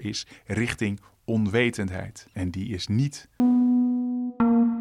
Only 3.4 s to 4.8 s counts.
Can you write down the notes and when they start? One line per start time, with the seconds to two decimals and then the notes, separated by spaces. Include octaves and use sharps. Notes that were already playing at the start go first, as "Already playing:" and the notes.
Already playing: B3
4.40 A#3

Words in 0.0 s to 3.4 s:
is richting onwetendheid. En die is niet